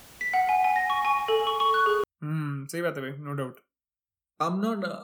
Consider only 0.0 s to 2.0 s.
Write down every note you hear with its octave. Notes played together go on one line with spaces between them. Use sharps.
B6
F#5
G#5
G#5
A#6
C#6
G#5
A4
C#6
C#6
F#6
G#4